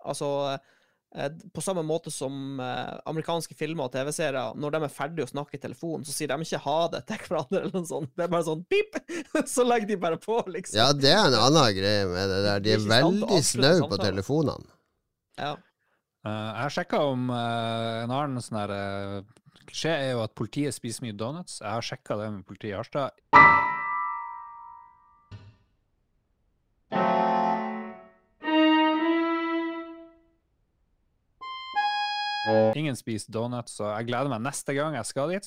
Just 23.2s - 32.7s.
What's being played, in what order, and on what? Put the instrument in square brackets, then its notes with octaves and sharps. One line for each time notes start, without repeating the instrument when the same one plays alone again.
[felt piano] A#5 B5 D6 E6 B6
[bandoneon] F3 C4 [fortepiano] F#3 E5 [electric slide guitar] A3
[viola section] D#4 A#5
E4
[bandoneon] C6
G#5
A2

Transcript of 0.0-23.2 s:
Altså, eh, på samme måte som eh, amerikanske filmer og TV-serier, når de er ferdige å snakke i telefonen, så sier de ikke ha det til hverandre eller noe sånt. Det er bare sånn pip! så legger de bare på, liksom. ja, det er en annen greie med det der. De De er er veldig snaue på telefonene. Ja. Eh, jeg har sjekka om eh, en annen sånn her eh, Klisjé er jo at politiet spiser mye donuts. Jeg har sjekka det med politiet i Harstad.